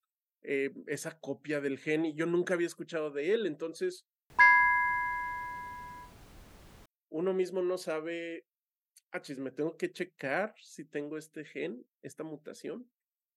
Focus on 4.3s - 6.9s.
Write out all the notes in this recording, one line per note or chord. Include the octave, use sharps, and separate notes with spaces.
B5 G#6 C7